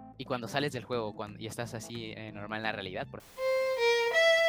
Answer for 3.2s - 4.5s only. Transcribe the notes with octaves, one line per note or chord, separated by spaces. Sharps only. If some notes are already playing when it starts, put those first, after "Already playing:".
C5
A#4
E5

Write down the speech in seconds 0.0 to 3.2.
Y cuando sales del juego cuando, y estás así eh, normal en la realidad, por